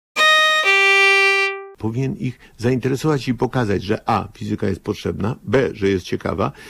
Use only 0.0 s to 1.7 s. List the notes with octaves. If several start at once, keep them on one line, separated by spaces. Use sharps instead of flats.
D#5
G4